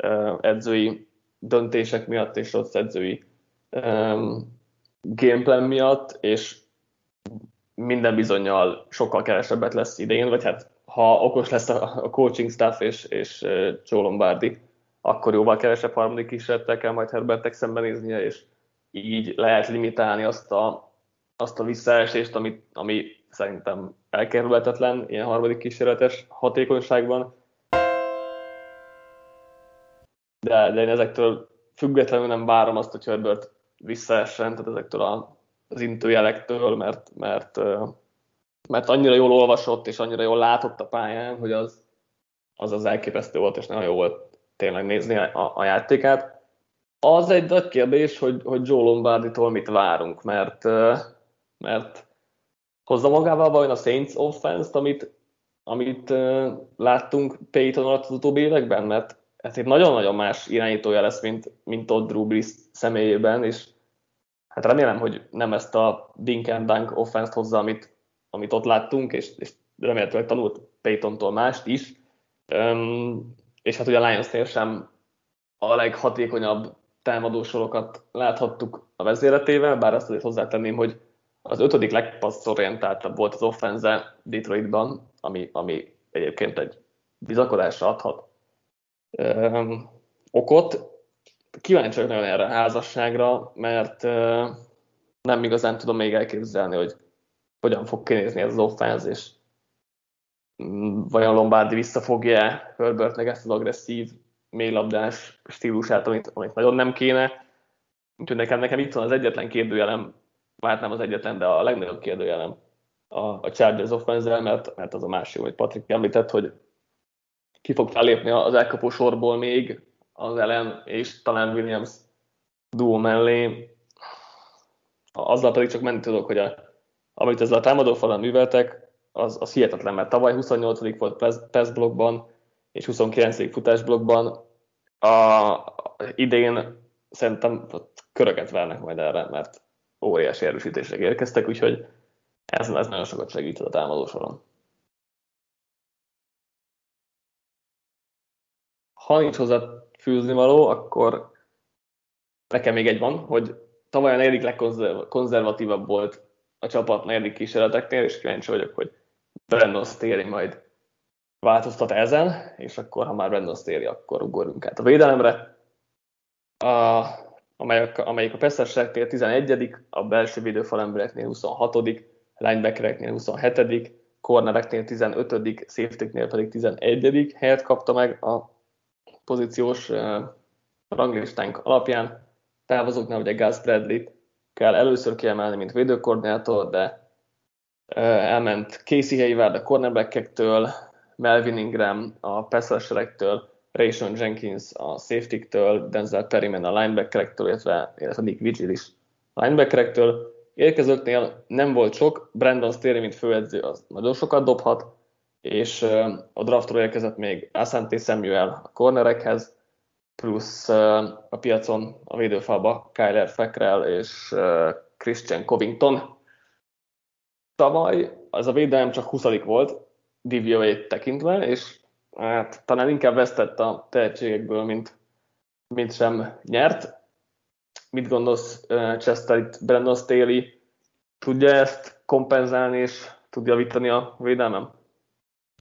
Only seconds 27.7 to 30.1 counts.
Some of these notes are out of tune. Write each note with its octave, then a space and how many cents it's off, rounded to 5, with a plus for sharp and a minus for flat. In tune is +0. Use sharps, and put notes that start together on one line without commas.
E4 +0 C5 +0 F5 +0